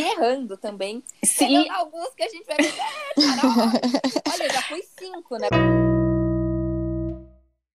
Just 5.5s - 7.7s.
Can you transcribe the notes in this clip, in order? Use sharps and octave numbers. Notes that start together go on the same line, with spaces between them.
B1 E4 D#5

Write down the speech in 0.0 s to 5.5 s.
E errando também. Sim. alguns que a gente vai ver, é, olha, já fui cinco, né?